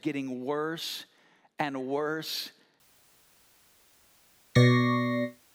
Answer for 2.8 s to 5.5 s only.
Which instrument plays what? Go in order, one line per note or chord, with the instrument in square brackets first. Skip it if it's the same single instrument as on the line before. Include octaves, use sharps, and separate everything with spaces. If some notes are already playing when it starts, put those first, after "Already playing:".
[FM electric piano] B2 D5 C#6 A#6 C7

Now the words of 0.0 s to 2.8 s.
getting worse and worse